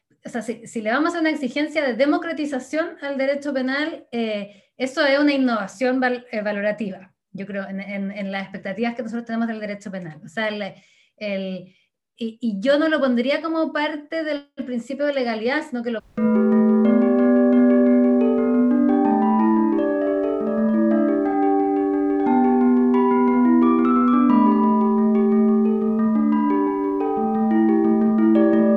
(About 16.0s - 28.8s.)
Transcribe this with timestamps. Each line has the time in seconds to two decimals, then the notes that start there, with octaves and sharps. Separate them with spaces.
16.17 A3 B4
16.35 G4
16.52 A3
16.69 G4
16.85 B3 D5
17.02 G4
17.19 B3 D5
17.36 G4
17.52 B3 D5
17.70 G4
17.86 B3
18.04 G4
18.21 A4
18.38 B3
18.54 B3
18.71 D4
18.89 G4 G5
19.05 A3 A5
19.22 A3 B5
19.39 E4 A5
19.56 D4
19.72 G4
19.79 D5
19.90 D4
20.02 E5
20.07 G4
20.23 A4 E5
20.40 A3
20.47 D5
20.58 A3
20.69 D5
20.74 E4
20.91 D4 E5
21.08 G4
21.25 D4 G5
21.43 G4
21.60 D4
21.76 G4
21.94 D4
22.10 G4
22.20 G5
22.26 B3 A5
22.44 G4
22.61 B3
22.77 G4
22.94 G4 B5
23.11 B3
23.28 B3
23.45 E4
23.62 G4 D6
23.79 B3
23.85 E6
23.96 B3
24.08 D6
24.13 D4
24.29 A3 B5
24.46 G4
24.52 B5
24.63 A3
24.81 G4
24.98 A3
25.15 G4
25.32 A3
25.48 G4
25.65 A4
25.81 A3
25.99 A3
26.15 D4
26.32 D4 B5
26.50 G4
26.67 D4
26.84 G4
27.00 A4 G5
27.17 A3
27.35 A3
27.51 E4
27.69 G4
27.84 A3
28.01 A3
28.18 E4
28.35 G4 D5
28.53 A3 D5